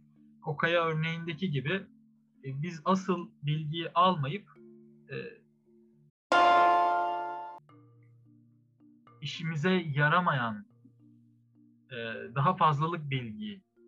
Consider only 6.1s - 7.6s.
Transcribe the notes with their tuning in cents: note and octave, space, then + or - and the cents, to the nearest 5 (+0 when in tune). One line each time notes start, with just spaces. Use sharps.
D3 +0 F4 +0